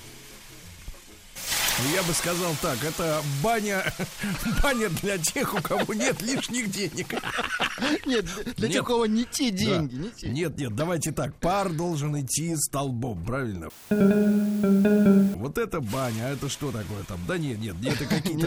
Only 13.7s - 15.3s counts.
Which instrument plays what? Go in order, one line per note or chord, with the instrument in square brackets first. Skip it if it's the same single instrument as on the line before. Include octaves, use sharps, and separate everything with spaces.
[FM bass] G#3
G3
G#3
G3
G#3
G3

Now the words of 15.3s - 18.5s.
Вот это баня, а это что такое там? Да нет, нет, это какие-то...